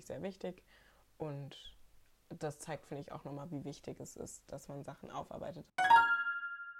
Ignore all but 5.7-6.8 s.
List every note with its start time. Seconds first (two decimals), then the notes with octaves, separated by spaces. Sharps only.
5.78 F#5
5.84 G#6
5.90 A#5
5.96 F6